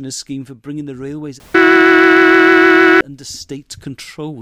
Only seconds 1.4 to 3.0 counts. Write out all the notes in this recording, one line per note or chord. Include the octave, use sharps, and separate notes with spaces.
E4 F#4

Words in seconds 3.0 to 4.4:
under state control.